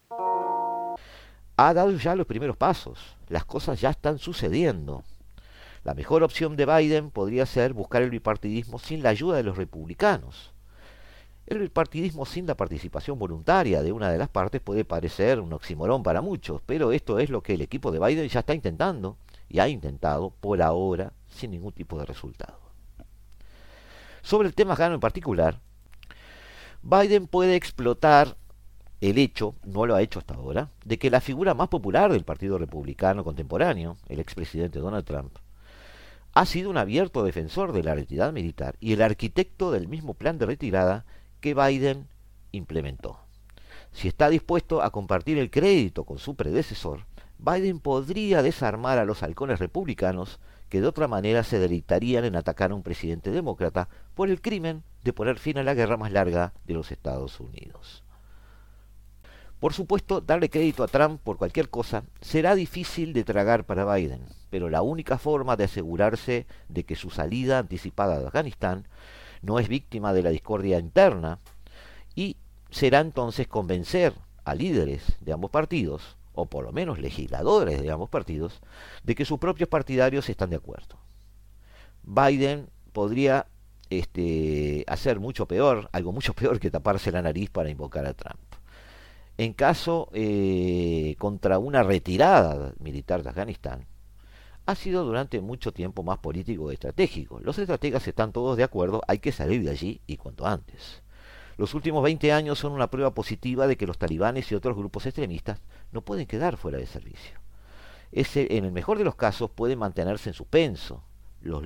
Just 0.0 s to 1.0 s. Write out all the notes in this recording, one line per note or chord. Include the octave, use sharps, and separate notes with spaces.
A#3
F#3
A#4
F3
D4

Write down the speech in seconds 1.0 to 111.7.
Ha dado ya los primeros pasos, las cosas ya están sucediendo. La mejor opción de Biden podría ser buscar el bipartidismo sin la ayuda de los republicanos. El bipartidismo sin la participación voluntaria de una de las partes puede parecer un oximorón para muchos, pero esto es lo que el equipo de Biden ya está intentando y ha intentado por ahora sin ningún tipo de resultado. Sobre el tema afgano en particular, Biden puede explotar el hecho, no lo ha hecho hasta ahora, de que la figura más popular del Partido Republicano contemporáneo, el expresidente Donald Trump, ha sido un abierto defensor de la retirada militar y el arquitecto del mismo plan de retirada que Biden implementó. Si está dispuesto a compartir el crédito con su predecesor, Biden podría desarmar a los halcones republicanos que de otra manera se deleitarían en atacar a un presidente demócrata por el crimen de poner fin a la guerra más larga de los Estados Unidos. Por supuesto, darle crédito a Trump por cualquier cosa será difícil de tragar para Biden, pero la única forma de asegurarse de que su salida anticipada de Afganistán no es víctima de la discordia interna y será entonces convencer a líderes de ambos partidos, o por lo menos legisladores de ambos partidos, de que sus propios partidarios están de acuerdo. Biden podría este, hacer mucho peor, algo mucho peor que taparse la nariz para invocar a Trump. En caso eh, contra una retirada militar de Afganistán, ha sido durante mucho tiempo más político y estratégico. Los estrategas están todos de acuerdo, hay que salir de allí y cuanto antes. Los últimos 20 años son una prueba positiva de que los talibanes y otros grupos extremistas no pueden quedar fuera de servicio. Ese, en el mejor de los casos pueden mantenerse en suspenso. Los